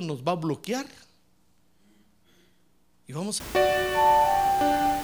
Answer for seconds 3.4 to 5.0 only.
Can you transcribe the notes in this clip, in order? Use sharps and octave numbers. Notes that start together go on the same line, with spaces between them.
F#4 D5
A5
G5
D4